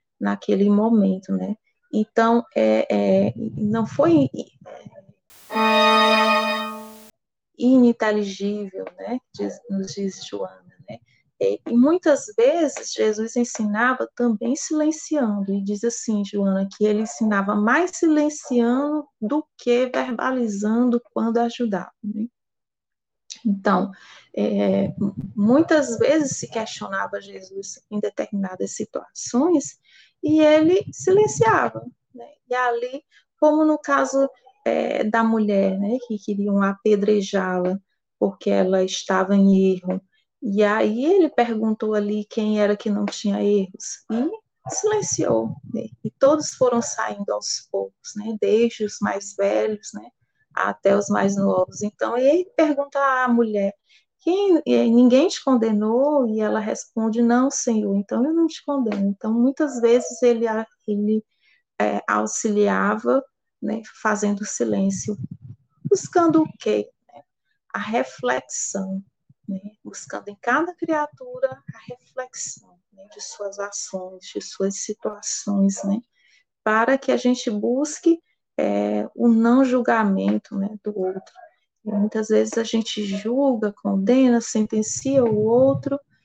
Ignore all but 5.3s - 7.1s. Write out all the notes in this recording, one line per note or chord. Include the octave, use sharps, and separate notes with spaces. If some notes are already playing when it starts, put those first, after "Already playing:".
A3 D#5 D#6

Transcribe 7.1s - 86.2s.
ininteligível, né? Diz, nos diz Joana, né? E muitas vezes Jesus ensinava também silenciando, e diz assim, Joana, que ele ensinava mais silenciando do que verbalizando quando ajudava. Né? Então, é, muitas vezes se questionava Jesus em determinadas situações e ele silenciava. Né? E ali, como no caso é, da mulher, né, que queriam apedrejá-la porque ela estava em erro, e aí ele perguntou ali quem era que não tinha erros e silenciou. Né? E todos foram saindo aos poucos, né? Desde os mais velhos, né? Até os mais novos. Então ele pergunta à mulher: quem, ninguém te condenou? E ela responde: não, Senhor. Então eu não te condeno. Então muitas vezes ele ele é, auxiliava, né? Fazendo silêncio, buscando o quê? A reflexão né, buscando em cada criatura a reflexão né, de suas ações, de suas situações, né, para que a gente busque é, o não julgamento né, do outro. E muitas vezes a gente julga, condena, sentencia o outro